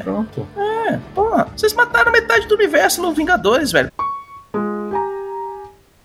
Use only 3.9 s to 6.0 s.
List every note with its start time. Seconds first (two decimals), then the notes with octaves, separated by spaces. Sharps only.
3.99 C#6
4.54 G#3 F4
4.91 G4 G#5 A#5